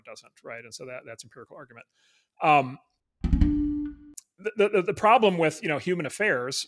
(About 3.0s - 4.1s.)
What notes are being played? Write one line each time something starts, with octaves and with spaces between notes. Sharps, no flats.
C4
C#4
D4